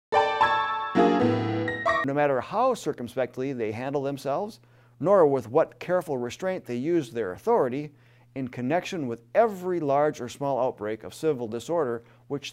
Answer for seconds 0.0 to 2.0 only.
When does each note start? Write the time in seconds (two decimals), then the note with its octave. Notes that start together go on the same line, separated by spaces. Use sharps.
0.12 A4 D5 G5 A5
0.41 A5 C#6 E6 G#6
0.95 F#3 A#3 D4 F4 G#4
1.20 A2 B3
1.68 A#6
1.86 E5 C#6 D6 A#6